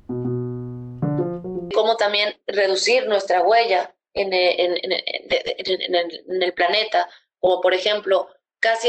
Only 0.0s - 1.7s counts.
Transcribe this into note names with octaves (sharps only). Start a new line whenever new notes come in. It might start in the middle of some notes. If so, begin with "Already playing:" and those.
B2
B2
D3
F3
F#3
F3